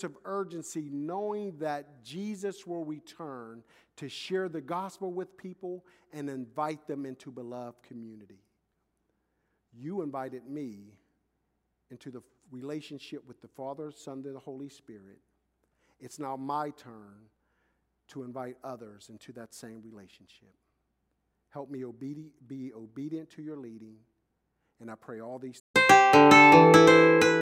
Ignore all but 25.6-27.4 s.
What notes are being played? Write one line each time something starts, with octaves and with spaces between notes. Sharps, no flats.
C5
G4
D3
A4
E3
E4
C5
B4